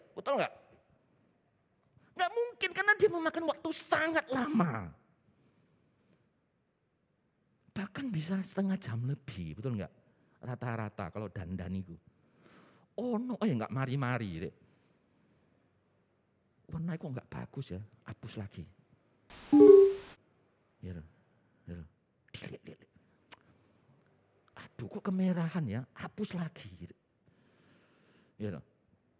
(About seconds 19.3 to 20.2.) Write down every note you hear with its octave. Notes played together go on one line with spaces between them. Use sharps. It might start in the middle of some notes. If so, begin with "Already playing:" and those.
D4
G#4
G4